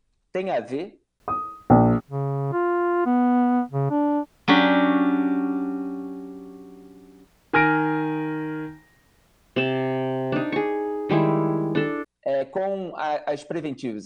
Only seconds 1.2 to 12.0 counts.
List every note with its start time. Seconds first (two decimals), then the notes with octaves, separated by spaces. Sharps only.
1.28 D#6
1.70 A#1
2.09 C#3
2.53 F4
3.06 B3
3.71 C#3
3.90 D4
4.48 F#3 C#4 D4 G4
7.53 D#3 G#5 F6 A#6 D7
9.56 C3 A5
10.32 D4 D#4
10.52 G#4 C#6
11.09 D#3 G3 G#3 E4
11.75 D4 A4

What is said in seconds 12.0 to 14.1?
é, com a, as preventivas?